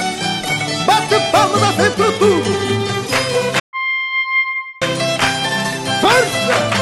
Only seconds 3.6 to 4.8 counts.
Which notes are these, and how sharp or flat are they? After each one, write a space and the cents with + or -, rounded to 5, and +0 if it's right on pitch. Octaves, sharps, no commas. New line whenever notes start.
C6 +15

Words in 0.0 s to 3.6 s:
bate palmas ao centro tudo,